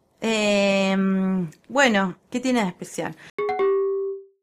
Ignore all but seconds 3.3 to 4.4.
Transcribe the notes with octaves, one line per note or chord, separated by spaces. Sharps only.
G#4
F#5
G4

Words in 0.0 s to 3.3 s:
Eh, bueno, ¿qué tiene de especial?